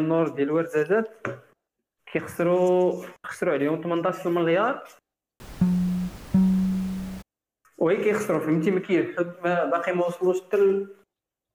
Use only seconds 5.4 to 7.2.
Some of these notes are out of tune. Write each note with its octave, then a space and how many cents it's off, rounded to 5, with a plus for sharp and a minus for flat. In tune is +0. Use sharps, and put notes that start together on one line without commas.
F#3 -45
F#3 +25